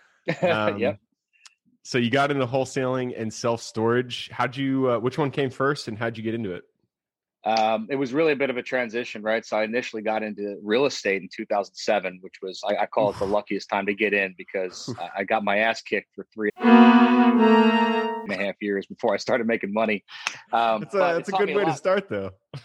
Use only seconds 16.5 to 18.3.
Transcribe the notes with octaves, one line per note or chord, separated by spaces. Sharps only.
A#3 B3 F#4
A3 A#3 A#5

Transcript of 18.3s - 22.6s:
and a half years before I started making money. Um, that's a, that's a good way a to start, though.